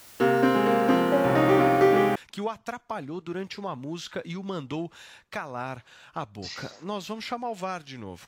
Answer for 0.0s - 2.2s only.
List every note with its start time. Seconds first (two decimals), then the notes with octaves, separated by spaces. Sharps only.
0.20 C3 A#3
0.43 C4
0.54 G#3
0.66 A#3
0.88 F3 C4
1.12 C#4
1.24 C2
1.35 D#4
1.49 G4
1.58 C3 F4
1.81 G4
1.92 G#3 G4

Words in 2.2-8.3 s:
que o atrapalhou durante uma música e o mandou calar a boca. Nós vamos chamar o VAR de novo.